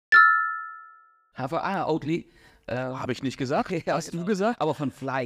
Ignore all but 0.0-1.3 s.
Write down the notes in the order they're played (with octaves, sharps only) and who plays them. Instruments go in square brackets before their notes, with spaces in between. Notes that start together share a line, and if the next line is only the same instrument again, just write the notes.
[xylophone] E6 F6 A6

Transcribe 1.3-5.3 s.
Hafer, ah, Oatly. Äh, Habe ich nicht gesagt. Hast genau. du gesagt? Aber von Fly.